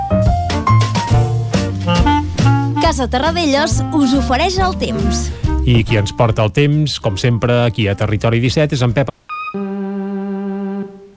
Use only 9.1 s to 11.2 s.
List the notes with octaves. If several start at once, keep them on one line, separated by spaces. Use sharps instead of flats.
D#6
G3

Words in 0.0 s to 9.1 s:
Casa Terradellos us ofereix el temps. I qui ens porta el temps, com sempre, aquí a Territori 17, és en Pep